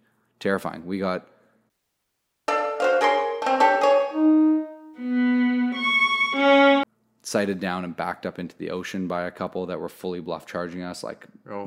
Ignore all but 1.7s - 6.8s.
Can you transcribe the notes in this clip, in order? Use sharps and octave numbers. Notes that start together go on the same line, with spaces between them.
A4 D5 F5
F#4 C5 F5
G#4 A#4 C#5 C6
A3 C4
G4 A4 C#5
G#4 C#5
D#4
B3
C#6
C#4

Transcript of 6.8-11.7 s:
sighted down and backed up into the ocean by a couple that were fully bluff charging us. Like Oh.